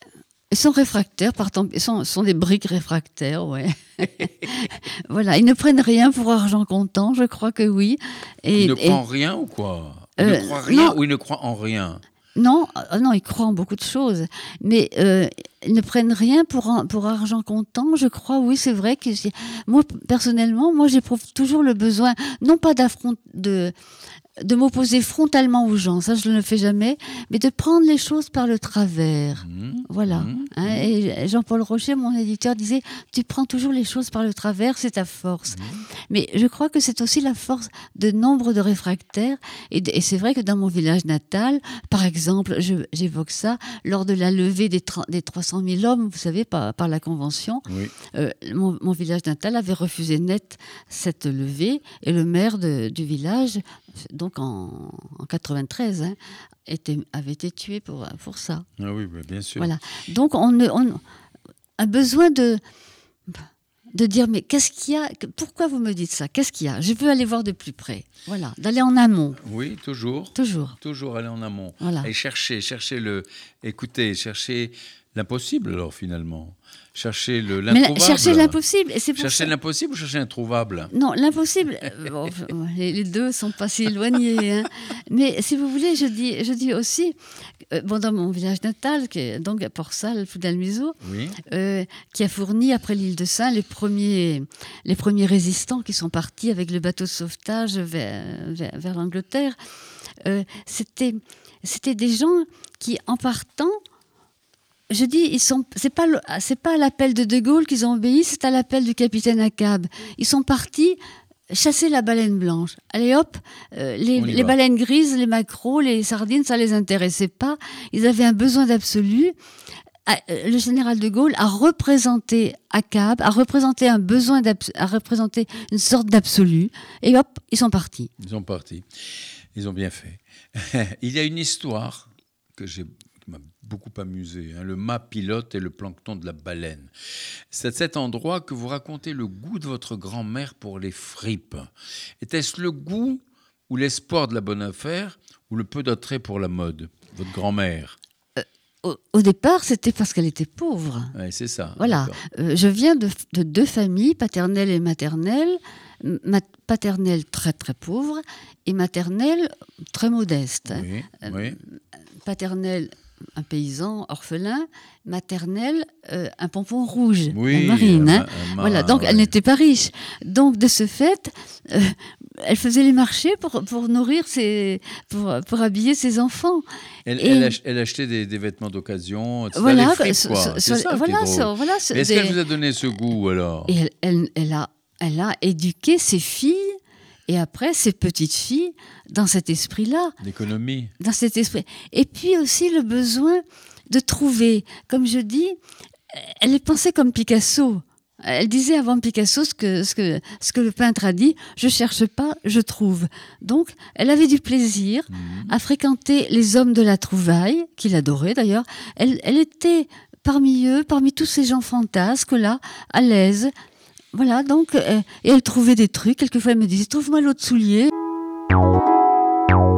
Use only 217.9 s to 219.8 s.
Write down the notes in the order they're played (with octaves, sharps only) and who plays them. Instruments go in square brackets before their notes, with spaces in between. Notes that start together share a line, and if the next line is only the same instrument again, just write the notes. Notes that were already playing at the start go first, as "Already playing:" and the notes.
Already playing: [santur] E4 G#4
[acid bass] F#2 [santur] C#4
[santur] E4
D#4 F#4
E4 G#4
[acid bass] F#2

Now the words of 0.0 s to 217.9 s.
Ils sont réfractaires, partant, ils sont, sont des briques réfractaires, ouais. voilà, ils ne prennent rien pour argent comptant, je crois que oui. Et, ils ne en rien ou quoi? Ils ne euh, croient rien ou ils ne croient en rien? Non, euh, non, ils croient en beaucoup de choses, mais euh, ils ne prennent rien pour, pour argent comptant. Je crois, oui, c'est vrai que moi personnellement, moi j'éprouve toujours le besoin, non pas d'affronter, de de m'opposer frontalement aux gens, ça je ne le fais jamais, mais de prendre les choses par le travers. Mmh. voilà. Mmh. Hein, mmh. et Jean-Paul Rocher, mon éditeur, disait, tu prends toujours les choses par le travers, c'est ta force. Mais je crois que c'est aussi la force de nombre de réfractaires. Et, c'est vrai que dans mon village natal, par exemple, j'évoque ça, lors de la levée des, des 300 000 hommes, vous savez, par, par la Convention, euh, mon, village natal avait refusé net cette levée, et le maire du village donc en, en 93, hein, était, avait été tué pour, pour ça. Ah oui, bien sûr. Voilà. Donc on, on a besoin de, de dire mais qu'est-ce qu'il y a Pourquoi vous me dites ça? Qu'est-ce qu'il y a? Je veux aller voir de plus près. Voilà, d'aller en amont. Oui, toujours. Toujours. Toujours aller en amont. Voilà. Et chercher, chercher le, écouter, chercher l'impossible alors finalement. Chercher l'introuvable. Chercher l'impossible. Chercher l'impossible ou chercher l'introuvable? Non, l'impossible. Euh, les, deux sont pas si éloignés. Hein. Mais si vous voulez, je dis, je dis aussi, euh, bon, dans mon village natal, qui est donc à Port-Salle, Foudalmiso, oui. euh, qui a fourni après l'île de Saint les premiers, les premiers résistants qui sont partis avec le bateau de sauvetage vers, vers, l'Angleterre. Euh, c'était, c'était des gens qui, en partant, je dis, ils sont, c'est pas, c'est pas à l'appel de De Gaulle qu'ils ont obéi, c'est à l'appel du capitaine Acab. Ils sont partis chasser la baleine blanche. Allez hop, euh, les, baleines grises, les maquereaux, les sardines, ça les intéressait pas. Ils avaient un besoin d'absolu. Ah, euh, le général de Gaulle a représenté Acab, a représenté un besoin, a représenté une sorte d'absolu, et hop, ils sont partis. Ils sont partis. Ils ont bien fait. Il y a une histoire que j'ai m'a beaucoup amusé, hein, le mât pilote et le plancton de la baleine. C'est cet endroit que vous racontez le goût de votre grand-mère pour les fripes. Était-ce le goût ou l'espoir de la bonne affaire ou le peu d'attrait pour la mode? Votre grand-mère? Au, départ, c'était parce qu'elle était pauvre. Oui, c'est ça. Voilà. Euh, je viens de, deux familles, paternelle et maternelle. Ma paternelle très très pauvre et maternelle très modeste. Oui, oui. Euh, paternelle un paysan orphelin, maternel, euh, un pompon rouge, une marine. Hein. voilà, donc elle n'était pas riche. Donc de ce fait, euh, elle faisait les marchés pour, pour nourrir ses, pour, pour habiller ses enfants. Elle, elle, achetait des, des vêtements d'occasion. Voilà, voilà, voilà Est-ce qu'elle vous a donné ce goût alors? Et elle, elle, a, elle a éduqué ses filles et après ces petites filles dans cet esprit-là. L'économie. Dans cet esprit. Et puis aussi le besoin de trouver, comme je dis, elle est pensée comme Picasso. Elle disait avant Picasso ce que, ce que, ce que le peintre a dit, je cherche pas, je trouve. Donc, elle avait du plaisir mhm. à fréquenter les hommes de la trouvaille, qu'il adorait d'ailleurs. Elle, elle était parmi eux, parmi tous ces gens fantasques là, à l'aise, voilà, donc, euh, et elle trouvait des trucs. Quelquefois, elle me disait, trouve-moi l'autre soulier.